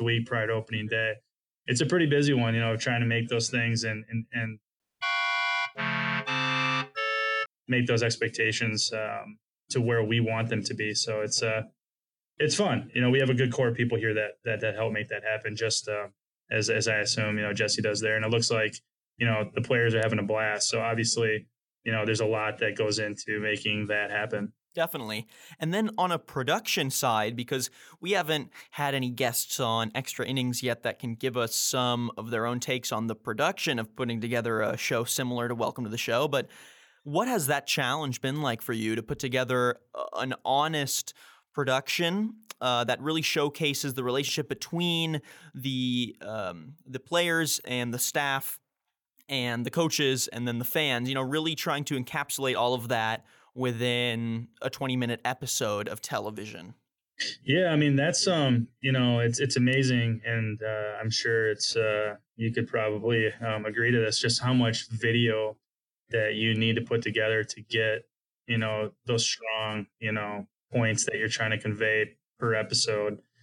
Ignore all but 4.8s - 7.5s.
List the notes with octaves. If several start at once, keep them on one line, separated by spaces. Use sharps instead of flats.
F5 G5 B5 C#6 F#6
C#3 F3 A3
C#3 C4 C5 A5 D6
A4 C#5 A6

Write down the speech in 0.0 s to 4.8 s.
week prior to opening day, it's a pretty busy one. You know, of trying to make those things and and and